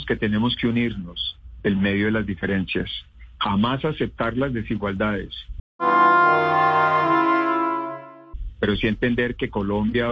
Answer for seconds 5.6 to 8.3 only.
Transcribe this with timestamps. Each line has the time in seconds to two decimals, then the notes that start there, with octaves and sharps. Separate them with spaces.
5.81 G2 E3 B3 F4
6.24 F#2 D#3
7.03 C#3 E4